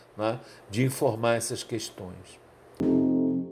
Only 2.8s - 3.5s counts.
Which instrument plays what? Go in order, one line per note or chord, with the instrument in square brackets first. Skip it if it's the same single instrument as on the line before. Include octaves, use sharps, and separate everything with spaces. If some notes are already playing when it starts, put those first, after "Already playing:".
Already playing: [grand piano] F2 C3 F3 A3 D#4